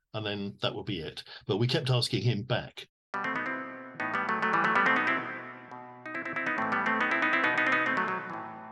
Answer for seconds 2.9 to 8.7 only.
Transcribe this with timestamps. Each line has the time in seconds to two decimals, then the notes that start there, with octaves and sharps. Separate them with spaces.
3.14 B2 G3 B3
3.24 A3 C4
3.35 B3 D#4
3.46 C4 E4
4.00 A2 E3 B3 D#4
4.14 G3 B3
4.29 F#3 A3
4.42 F#3 A3
4.53 E3 G3
4.64 F#3 A3
4.75 G3 B3
4.86 B2 A3 C4
4.96 B3 D#4
5.07 C4 E4
5.71 B2
6.06 D#4
6.15 C4 E4
6.25 C4 E4
6.36 C4 E4
6.46 B3 D#4
6.58 A2 E3 A3 C4
6.72 G3 B3
6.86 A3 C4
7.00 B3 D#4
7.11 C4 E4
7.22 B3 D#4
7.33 C4 E4
7.44 B2 B3 D#4
7.58 B3 D#4
7.67 C4
7.72 B3 D#4
7.86 A3 C4
7.97 F#3 A3
8.08 F#3
8.30 A2 E3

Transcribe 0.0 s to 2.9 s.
and then that would be it. But we kept asking him back,